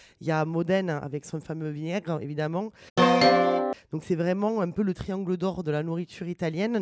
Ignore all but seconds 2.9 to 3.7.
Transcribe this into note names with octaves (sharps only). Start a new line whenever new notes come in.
F3 B3 C5 D#5 A5
C4 D4 G4 F5